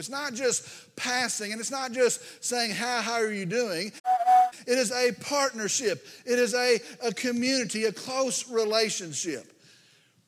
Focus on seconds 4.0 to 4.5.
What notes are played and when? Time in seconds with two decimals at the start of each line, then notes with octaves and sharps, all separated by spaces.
4.06 F#5
4.19 F5
4.25 F#5